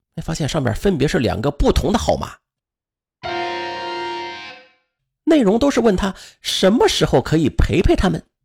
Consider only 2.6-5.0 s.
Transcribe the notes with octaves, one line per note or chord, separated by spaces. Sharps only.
F#2 F4 C5 F5 F#5 A#5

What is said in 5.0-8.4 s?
内容都是问他什么时候可以陪陪他们。